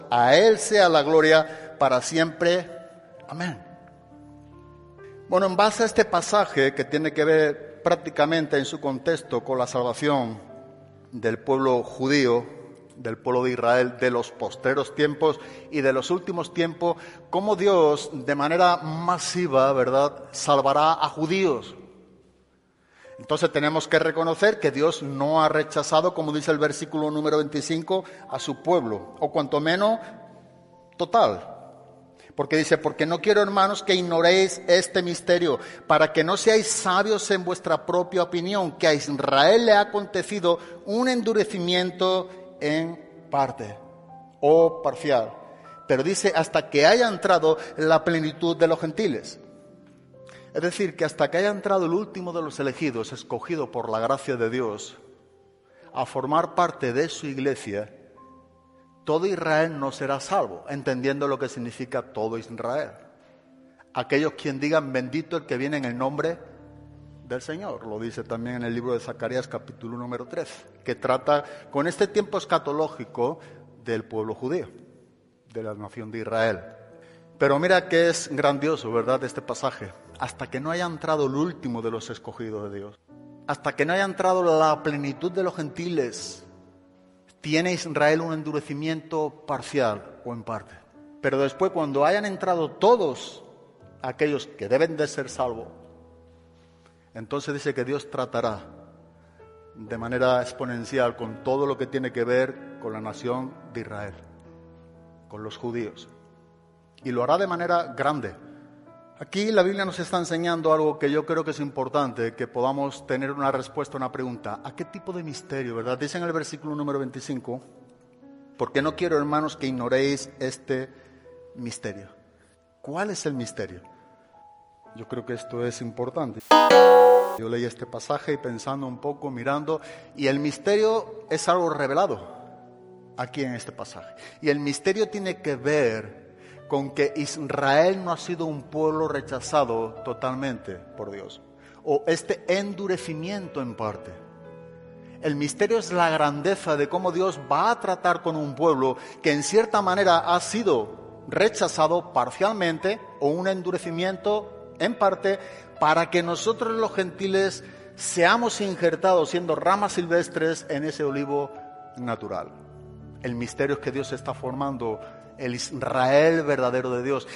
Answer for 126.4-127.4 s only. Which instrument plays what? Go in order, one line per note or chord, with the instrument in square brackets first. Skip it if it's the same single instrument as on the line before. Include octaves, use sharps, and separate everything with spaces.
[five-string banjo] B3 D#4 G#4
[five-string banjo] G3 C#4 F#4 [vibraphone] B4 F#5 G#5